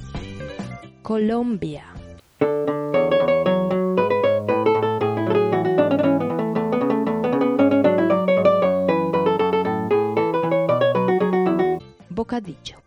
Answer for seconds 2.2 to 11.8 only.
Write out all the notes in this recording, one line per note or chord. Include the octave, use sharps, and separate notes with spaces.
D3 A4
D3
E2 C#5
C#5
E2
C#5
F#3 C#5
F#3
G#2 B4
B4
G#2 C#5
A2 B4
A4
A2
A4
A2 G#4
E4
F#3 A4
G#4
E3 F#4
F#4
G#2 D4
C#4
D4
E3 C#4
B3
E3
A3
E2 A3
B3
C#3
A3
E2 A3
B3
C#3
B3
G#2 C#4
C#4
F#3 D4
E4
F#3 D5
C#5
G#2
D5
F#2 C#5
E3 B4
F#2 B4
A4
F#2 A4
A4
A2 A4
A2 G#4
E3 A4
B4
E3
C#5
B2 D5
C#5
F#3 B4
F#4
F#3 G#4
F#4
E2 E4
F#4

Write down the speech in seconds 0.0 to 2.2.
Colombia.